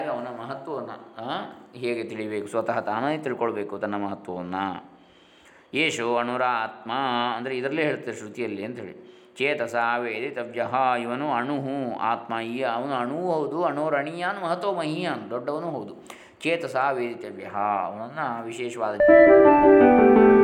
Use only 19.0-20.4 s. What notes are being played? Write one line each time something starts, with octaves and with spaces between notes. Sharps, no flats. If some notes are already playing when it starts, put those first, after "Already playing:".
Already playing: D5
E4 E5
E4 G4
D4 A5
D4 G4
B3 G5
A3 G4
A3 G4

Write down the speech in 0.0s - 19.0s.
ಅವನ ಮಹತ್ವವನ್ನು ಹೇಗೆ ತಿಳಿಬೇಕು? ಸ್ವತಃ ತಾನೇ ತಿಳ್ಕೊಳ್ಬೇಕು ತನ್ನ ಮಹತ್ವವನ್ನು. ಯೇಷು ಅಣುರಾತ್ಮ ಅಂದರೆ ಇದರಲ್ಲೇ ಹೇಳ್ತಾರೆ ಶ್ರುತಿಯಲ್ಲಿ ಅಂಥೇಳಿ ಚೇತಸ ವೇದಿತವ್ಯ ಇವನು ಅಣು ಆತ್ಮ ಈ ಅವನು ಅಣುವು ಹೌದು ಅಣೋರಣೀಯಾನ್ ಮಹತೋ ಮಹೀಯಾನ್, ದೊಡ್ಡವನು ಹೌದು. ಚೇತಸ ವೇದಿತವ್ಯ ಅವನನ್ನು ವಿಶೇಷವಾದ